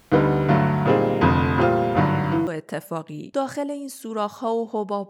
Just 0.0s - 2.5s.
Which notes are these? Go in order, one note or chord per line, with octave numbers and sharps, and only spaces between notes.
D2 D3 G3 B3 D#4
G2 D3 F#3 A3
A#2 G3 C4 D#4 G#4
F1 F2 D3
A#2 G3 C4 F4
G#1 G2 D3 F#3
E3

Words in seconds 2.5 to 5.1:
اتفاقی داخل این سوراخ ها و حباب